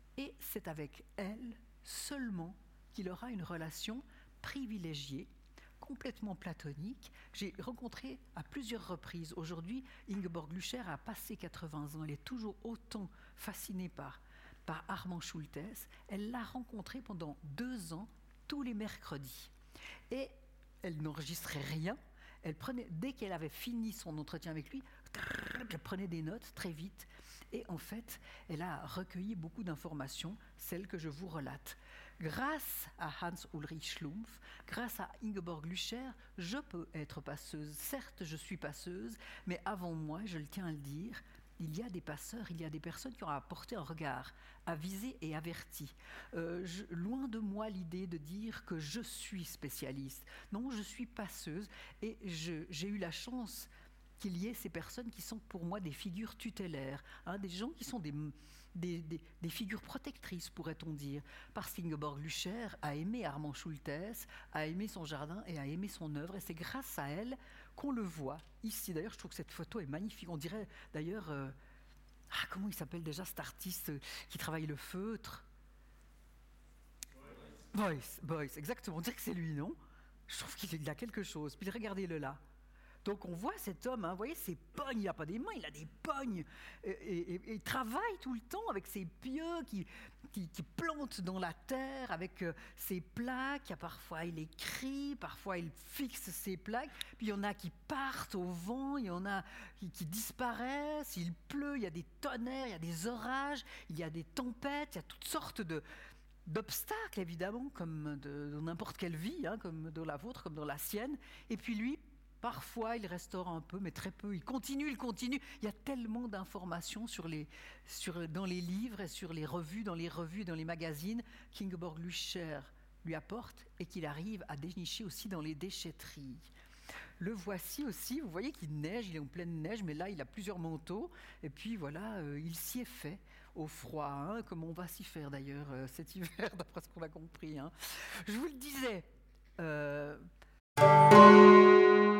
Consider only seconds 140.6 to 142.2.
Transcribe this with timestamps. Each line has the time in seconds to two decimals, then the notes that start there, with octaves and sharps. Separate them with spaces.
140.77 D3 G3
141.11 G#3 F#4 G#5 C6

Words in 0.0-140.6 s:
et c'est avec elle seulement qu'il aura une relation privilégiée complètement platonique. J'ai rencontré à plusieurs reprises. Aujourd'hui, Ingeborg Lucher a passé 80 ans. Elle est toujours autant fascinée par, par Armand Schultes. Elle l'a rencontré pendant deux ans, tous les mercredis. Et elle n'enregistrait rien. Elle prenait, dès qu'elle avait fini son entretien avec lui, elle prenait des notes très vite. Et en fait, elle a recueilli beaucoup d'informations, celles que je vous relate. Grâce à Hans Ulrich Schlumpf, grâce à Ingeborg Lüscher, je peux être passeuse. Certes, je suis passeuse, mais avant moi, je le tiens à le dire, il y a des passeurs, il y a des personnes qui ont apporté un regard avisé et averti. Euh, loin de moi l'idée de dire que je suis spécialiste. Non, je suis passeuse et j'ai eu la chance qu'il y ait ces personnes qui sont pour moi des figures tutélaires, hein, des gens qui sont des, des, figures protectrices, pourrait-on dire. Parce qu'Ingeborg Lücher a aimé Armand Schultes, a aimé son jardin et a aimé son œuvre, et c'est grâce à elle qu'on le voit ici. D'ailleurs, je trouve que cette photo est magnifique. On dirait d'ailleurs, euh, ah, comment il s'appelle déjà cet artiste qui travaille le feutre? Boyce, Boyce, exactement. On dirait que c'est lui, non? Je trouve qu'il a quelque chose. Puis regardez-le là. Donc on voit cet homme, hein, vous voyez ses pognes, il n'a pas des mains, il a des pognes. Et, il travaille tout le temps avec ses pieux qui, qui, plantent dans la terre, avec euh, ses plaques. Parfois il écrit, parfois il fixe ses plaques. Puis il y en a qui partent au vent, il y en a qui, disparaissent, il pleut, il y a des tonnerres, il y a des orages, il y a des tempêtes, il y a toutes sortes de, d'obstacles, évidemment, comme dans n'importe quelle vie, hein, comme dans la vôtre, comme dans la sienne. Et puis lui, Parfois, il restaure un peu, mais très peu. Il continue, il continue. Il y a tellement d'informations dans les livres et sur les revues, dans les revues, dans les magazines qu'Ingeborg Lucher lui apporte et qu'il arrive à dénicher aussi dans les déchetteries. Le voici aussi, vous voyez qu'il neige, il est en pleine neige, mais là il a plusieurs manteaux, et puis voilà, euh, il s'y est fait au froid, hein, comme on va s'y faire d'ailleurs euh, cet hiver, d'après ce qu'on a compris. Hein. Je vous le disais, euh,